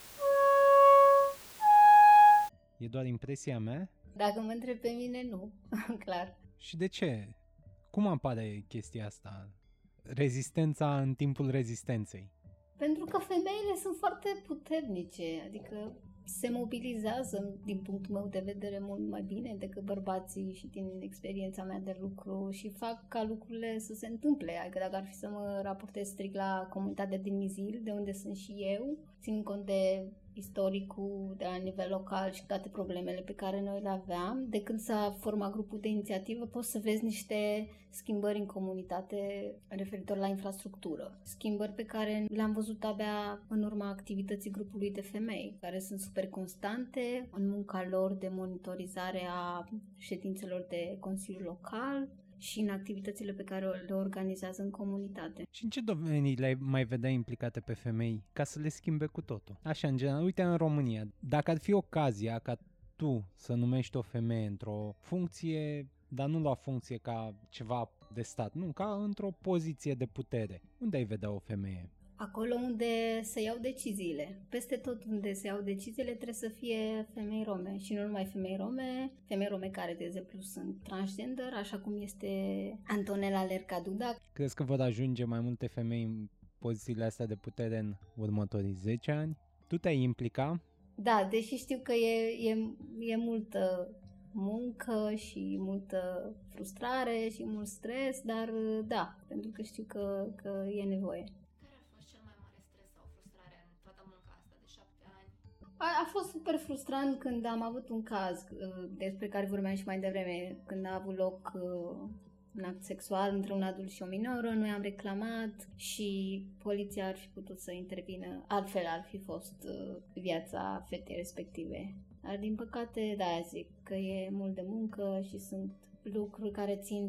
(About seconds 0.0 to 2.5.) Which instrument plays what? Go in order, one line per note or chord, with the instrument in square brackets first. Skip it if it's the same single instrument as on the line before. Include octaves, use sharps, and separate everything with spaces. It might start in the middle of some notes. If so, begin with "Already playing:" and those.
[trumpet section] C#5
G#5